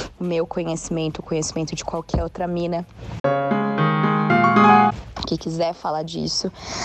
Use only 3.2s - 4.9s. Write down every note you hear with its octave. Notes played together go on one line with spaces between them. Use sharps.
C#3 C#5
G#3
D#3
G#3
A#2 F5
C#6
G#3 D#6
G#5
F#5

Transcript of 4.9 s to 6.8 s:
que quiser falar disso,